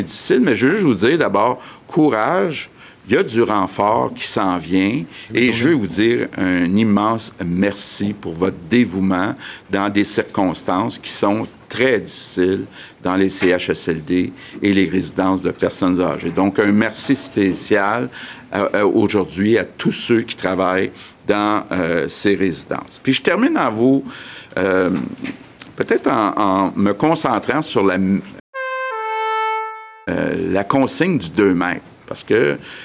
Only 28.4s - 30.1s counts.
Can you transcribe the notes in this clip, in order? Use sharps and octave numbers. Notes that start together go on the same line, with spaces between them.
C5
A4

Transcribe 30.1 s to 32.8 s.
la consigne du 2 mètres, parce que